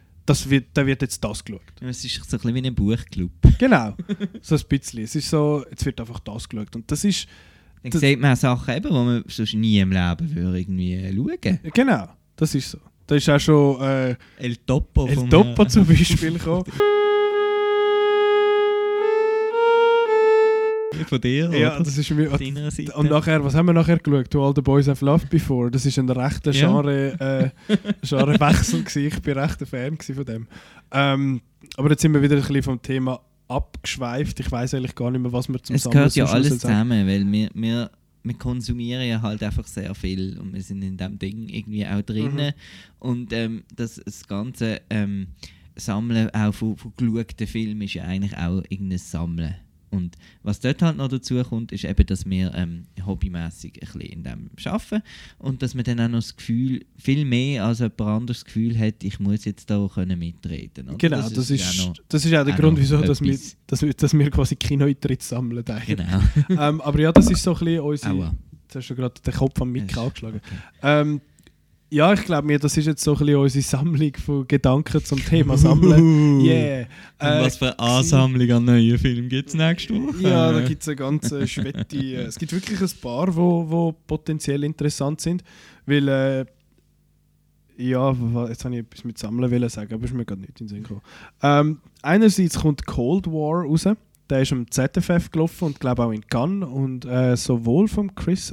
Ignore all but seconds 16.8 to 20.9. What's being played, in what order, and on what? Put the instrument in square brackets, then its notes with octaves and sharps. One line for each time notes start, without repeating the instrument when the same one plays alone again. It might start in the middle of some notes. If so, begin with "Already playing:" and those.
Already playing: [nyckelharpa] G#4
G#4
A4
A#4
A4